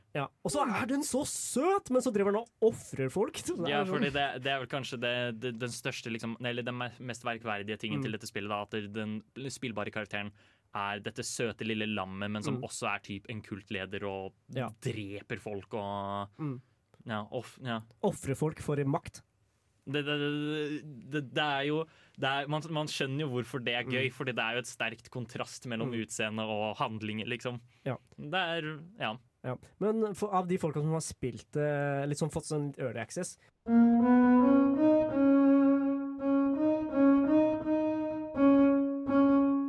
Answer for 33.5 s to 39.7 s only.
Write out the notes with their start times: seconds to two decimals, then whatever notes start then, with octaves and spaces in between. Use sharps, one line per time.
33.68 A#3
34.03 B3
34.40 C#4
34.76 D#4
35.12 C#4
36.20 C#4
36.56 D#4
36.92 C#4
37.27 D#4
37.63 D#4
38.36 C#4
39.08 C#4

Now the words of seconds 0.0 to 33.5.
Ja. Og så er den så søt, men så driver den og ofrer folk. Ja, sånn- fordi det, det er vel kanskje den største liksom, Eller den mest verkverdige tingen Mm. til dette spillet. Da, at den spillbare karakteren er dette søte lille lammet, men som Mm. også er typ en kultleder og Ja. dreper folk og Mm. Ja, off, ja. Ofre folk for makt. Det, det, det, er jo er, man, man skjønner jo hvorfor det er gøy, Mm. fordi det er jo et sterkt kontrast mellom utseende og handling, liksom. Ja. Det er Ja. Ja. Men for, av de folka som har spilt eh, litt sånn, fått sånn early access,